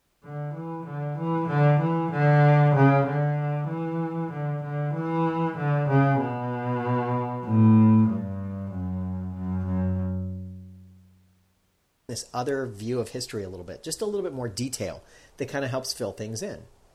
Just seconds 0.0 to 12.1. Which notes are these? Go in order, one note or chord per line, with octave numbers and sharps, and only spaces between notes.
D3
E3
D3
E3
D3
E3
D3
C#3
D3
E3
D3
D3
E3
D3
C#3
B2
A2
G2
F#2
F#2
F#2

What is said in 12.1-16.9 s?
this other view of history a little bit, just a little bit more detail that kind of helps fill things in.